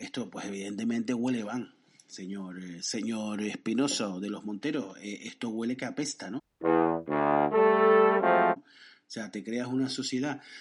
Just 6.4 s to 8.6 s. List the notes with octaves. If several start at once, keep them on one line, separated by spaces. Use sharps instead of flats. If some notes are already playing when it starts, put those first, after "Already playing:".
E2
D2
G3 A3 A4
F3 F#3 G#3 A3 C4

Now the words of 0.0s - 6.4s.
Esto, pues evidentemente huele van, señor, eh, señor Espinosa de los Monteros, eh, esto huele que apesta, ¿no?